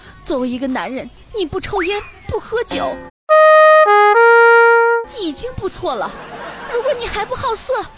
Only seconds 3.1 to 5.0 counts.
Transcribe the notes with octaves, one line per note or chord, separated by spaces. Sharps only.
D#5
G#4
A#4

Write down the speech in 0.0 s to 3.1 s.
：“作为一个男人，你不抽烟不喝酒